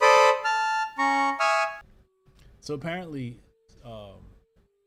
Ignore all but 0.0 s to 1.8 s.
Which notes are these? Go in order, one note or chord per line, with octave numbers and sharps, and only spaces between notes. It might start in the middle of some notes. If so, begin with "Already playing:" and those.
A4 C5 D5 B5 D#6
A5 F6
C#4 A#5 C#6
E5 G#5 C#6 D#6 F6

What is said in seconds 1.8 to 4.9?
So apparently, um,